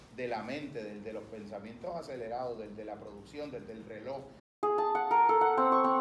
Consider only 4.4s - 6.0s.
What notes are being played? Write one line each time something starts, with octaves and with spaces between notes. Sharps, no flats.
G#4
A5
F#5
A#4
A4
F#5
C4
C#6
C4